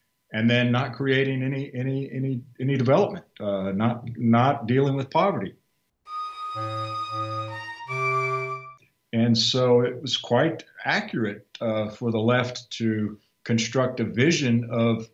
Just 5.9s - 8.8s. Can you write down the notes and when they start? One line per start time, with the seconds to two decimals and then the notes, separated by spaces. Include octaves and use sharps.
6.09 D#6
6.56 A2
7.07 A2
7.51 A#5
7.88 C3 D6